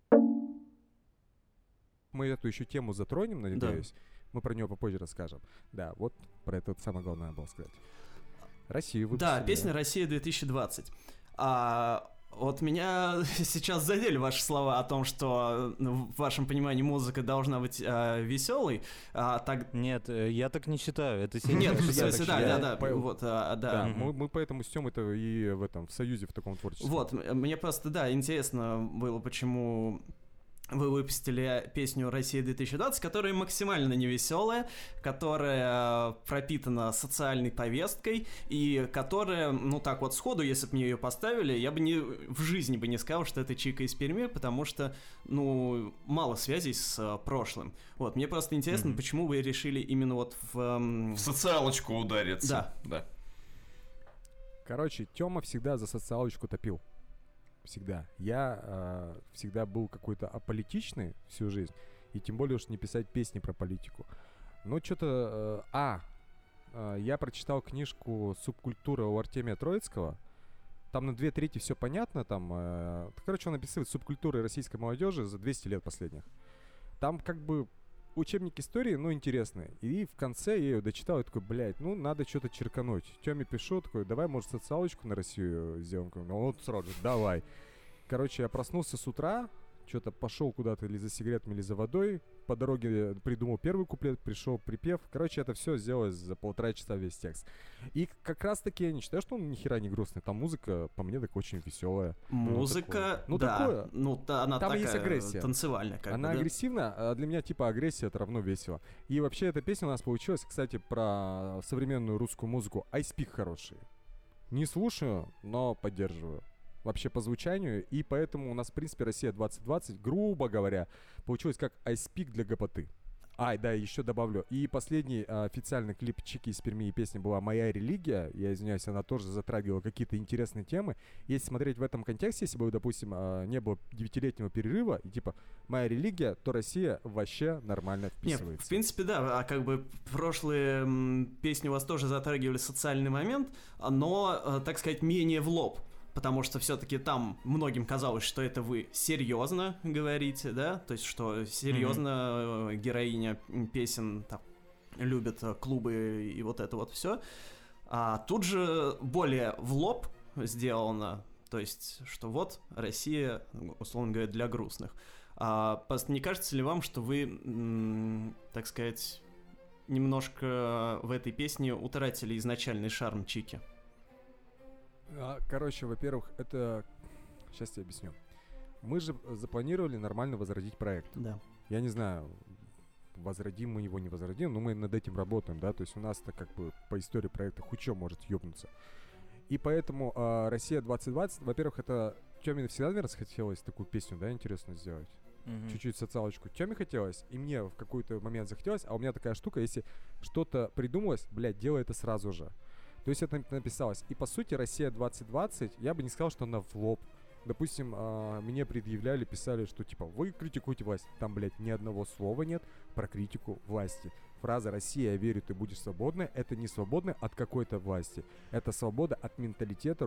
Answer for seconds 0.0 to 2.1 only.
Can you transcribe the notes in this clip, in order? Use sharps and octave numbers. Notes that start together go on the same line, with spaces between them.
A#3 C#4 D4